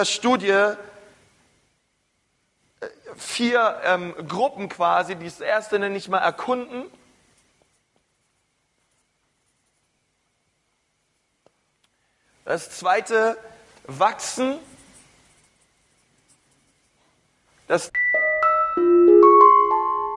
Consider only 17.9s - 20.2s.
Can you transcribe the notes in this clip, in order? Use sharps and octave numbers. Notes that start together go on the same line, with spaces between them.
B6
D#5
E6
F4
G#4
C#6
C6
A5